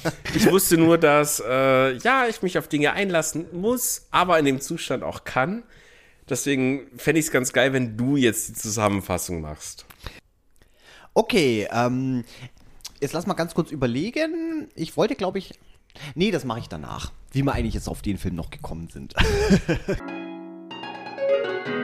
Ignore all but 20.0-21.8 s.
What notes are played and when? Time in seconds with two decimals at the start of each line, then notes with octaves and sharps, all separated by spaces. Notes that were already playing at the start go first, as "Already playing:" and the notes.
Already playing: F#3 C#4 E4
20.08 G#5
20.71 A#5
20.83 G#5
20.95 G#5
21.06 G#5
21.18 C#5
21.29 G#4
21.33 A#4
21.44 F#4
21.49 G#4
21.65 D#3 G#3 B3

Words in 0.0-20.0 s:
Ich wusste nur, dass äh, ja, ich mich auf Dinge einlassen muss, aber in dem Zustand auch kann. Deswegen fände ich es ganz geil, wenn du jetzt die Zusammenfassung machst. Okay, ähm, jetzt lass mal ganz kurz überlegen. Ich wollte, glaube ich. Nee, das mache ich danach. Wie wir eigentlich jetzt auf den Film noch gekommen sind.